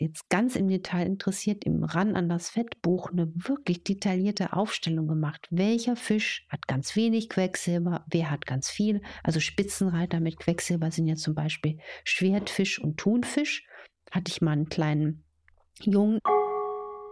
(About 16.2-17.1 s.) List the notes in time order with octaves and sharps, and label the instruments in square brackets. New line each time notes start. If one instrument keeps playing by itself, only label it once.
[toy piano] G#4 F#5 G#5 C#6 D6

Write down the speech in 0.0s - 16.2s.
jetzt ganz im Detail interessiert, im Ran an das Fettbuch eine wirklich detaillierte Aufstellung gemacht, welcher Fisch hat ganz wenig Quecksilber, wer hat ganz viel. Also Spitzenreiter mit Quecksilber sind ja zum Beispiel Schwertfisch und Thunfisch. Hatte ich mal einen kleinen Jungen